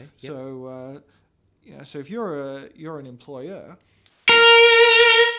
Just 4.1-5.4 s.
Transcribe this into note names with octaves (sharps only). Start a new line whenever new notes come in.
A#4